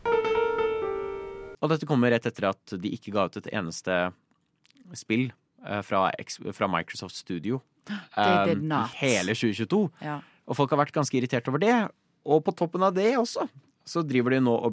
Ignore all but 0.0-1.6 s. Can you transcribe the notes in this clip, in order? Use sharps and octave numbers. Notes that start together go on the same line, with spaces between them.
A#4
A4
A4
A#4
A4
G4